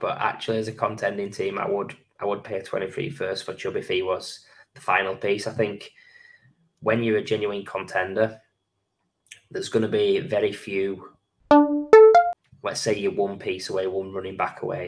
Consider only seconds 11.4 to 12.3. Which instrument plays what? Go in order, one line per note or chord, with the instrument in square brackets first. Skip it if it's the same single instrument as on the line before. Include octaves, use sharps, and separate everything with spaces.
[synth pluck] D4
A4
F5